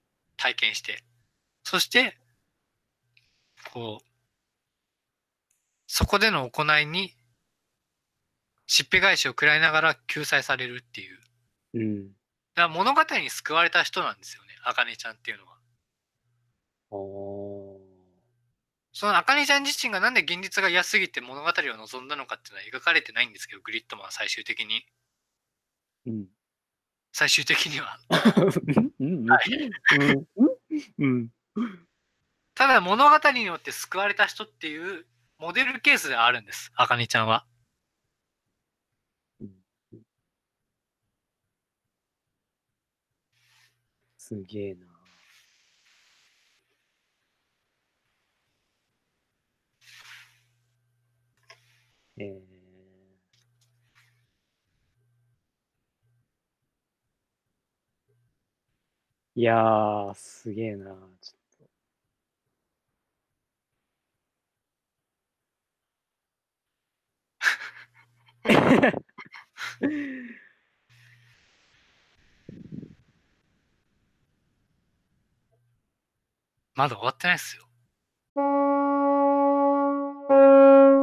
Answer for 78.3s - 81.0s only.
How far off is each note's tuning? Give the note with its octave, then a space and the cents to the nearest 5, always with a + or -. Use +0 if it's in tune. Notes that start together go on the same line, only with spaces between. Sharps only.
C#4 +25
C#4 -25